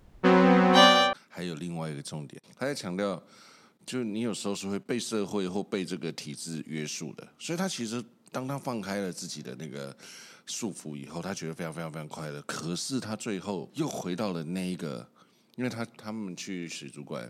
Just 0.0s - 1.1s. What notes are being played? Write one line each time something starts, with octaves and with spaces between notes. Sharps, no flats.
F#3 B3 C4
D5 G5